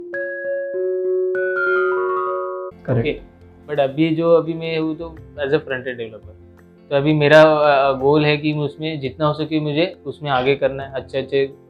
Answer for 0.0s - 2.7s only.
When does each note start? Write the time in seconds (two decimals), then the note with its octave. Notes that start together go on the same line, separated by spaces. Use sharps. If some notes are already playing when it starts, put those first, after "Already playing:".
Already playing: F4
0.13 C#5 G#6
0.44 C#5
0.74 F#4
1.05 F#4
1.35 C#5 F#6
1.56 F6
1.66 F#4 F6
1.76 D#6
1.92 B5
1.96 A#4 C#6
2.09 C#6
2.17 D#6
2.27 C#5